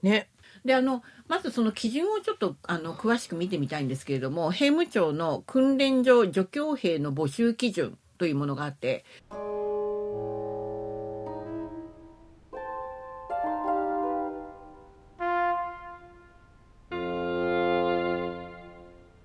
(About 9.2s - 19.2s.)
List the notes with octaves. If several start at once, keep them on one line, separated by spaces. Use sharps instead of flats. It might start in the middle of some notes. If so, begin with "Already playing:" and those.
G#3 G#4 D5
A2
D#4
E4
C5 G5 A5
D5 F5 A5
D#4 C6
G3 G4 F5
B4
F4
F2 F4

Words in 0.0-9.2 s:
ね。であのまずその基準をちょっとあの詳しく見てみたいんですけれども兵務庁の訓練上助教兵の募集基準というものがあって